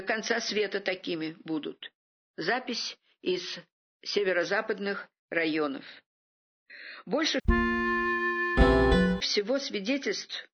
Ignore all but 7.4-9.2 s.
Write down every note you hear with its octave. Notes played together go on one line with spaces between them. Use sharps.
A#3 F4
A#1 C3 E3 C#4
F#3 B4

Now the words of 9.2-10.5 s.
всего свидетельств